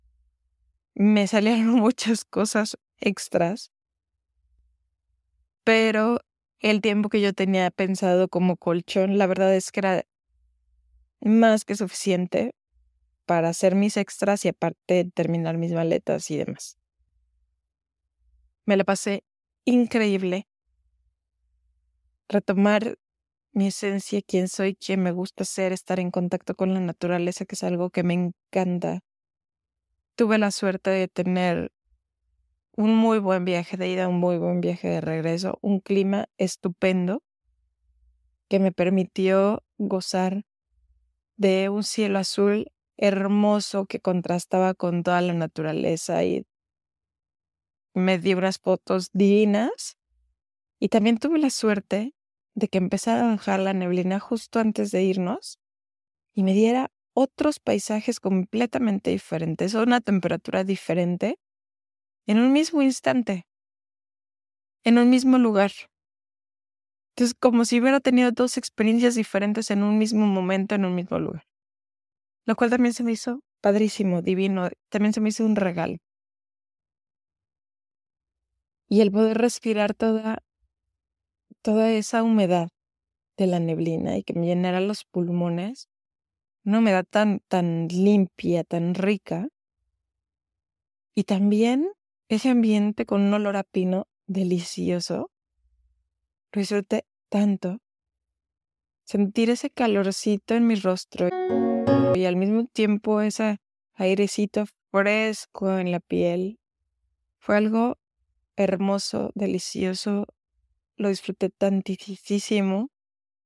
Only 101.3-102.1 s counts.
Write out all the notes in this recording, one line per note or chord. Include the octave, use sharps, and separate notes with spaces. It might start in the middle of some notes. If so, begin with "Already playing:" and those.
Already playing: F#4
A#3 C#4
B2 C#4